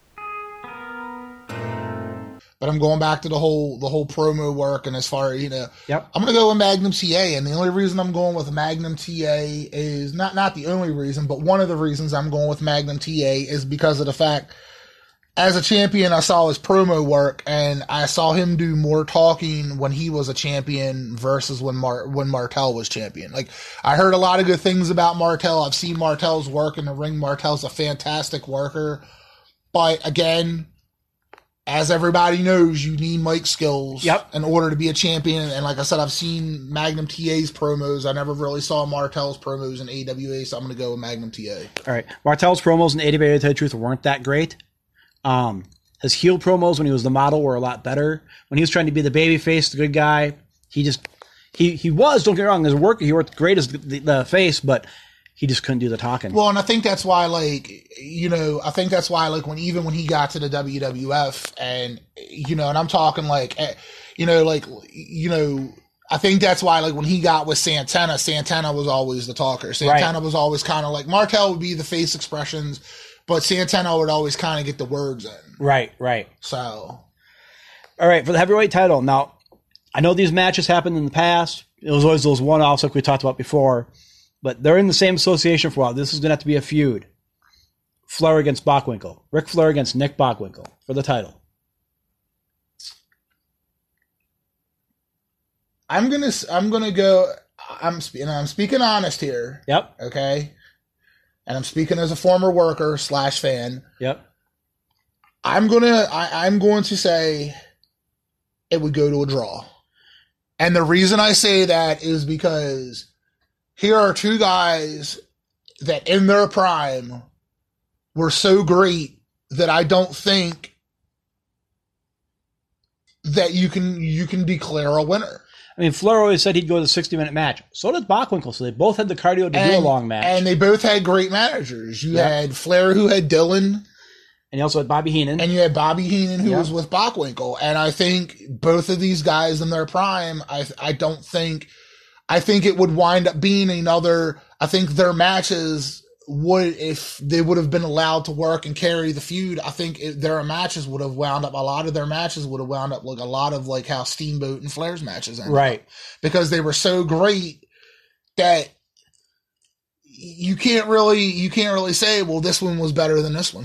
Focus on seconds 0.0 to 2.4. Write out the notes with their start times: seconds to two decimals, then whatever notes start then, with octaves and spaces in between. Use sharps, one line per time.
0.18 G#4
0.64 B3 A#4
1.49 G2 A#2 A3 C4 D#4